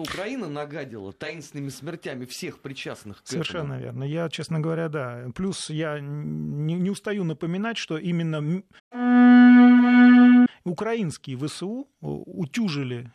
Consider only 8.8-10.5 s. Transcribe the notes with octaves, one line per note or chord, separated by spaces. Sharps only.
B3
B3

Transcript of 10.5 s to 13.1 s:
украинские ВСУ утюжили